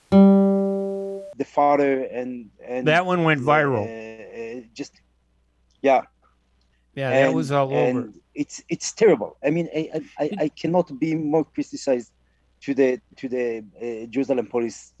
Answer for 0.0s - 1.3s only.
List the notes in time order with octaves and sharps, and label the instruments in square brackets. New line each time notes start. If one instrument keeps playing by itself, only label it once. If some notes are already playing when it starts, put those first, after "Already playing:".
[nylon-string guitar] G3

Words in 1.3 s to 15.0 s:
the father, and and that one went viral. Uh, uh, just yeah, yeah, and, that was all over. It's it's terrible. I mean, I I, I cannot be more criticized to the to the uh, Jerusalem police